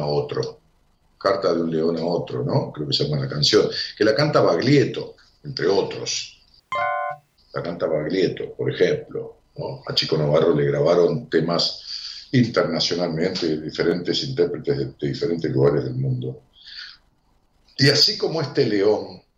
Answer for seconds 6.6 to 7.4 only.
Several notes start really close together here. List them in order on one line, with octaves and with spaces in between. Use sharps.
C6 D5 F5 F#5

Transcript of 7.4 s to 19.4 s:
La canta Baglietto, por ejemplo. A Chico Novarro le grabaron temas internacionalmente, diferentes intérpretes de diferentes lugares del mundo. Y así como este león